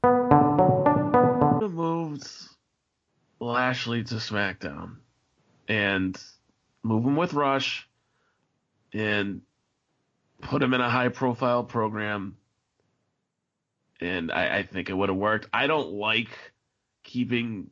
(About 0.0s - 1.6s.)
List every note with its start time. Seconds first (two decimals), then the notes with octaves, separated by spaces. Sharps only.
0.04 B3
0.31 D3
0.59 F#3
0.86 D4
1.14 B3
1.41 D3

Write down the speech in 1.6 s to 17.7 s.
have moved Lashley to SmackDown and move him with Rush and put him in a high profile program. And I, I think it would have worked. I don't like keeping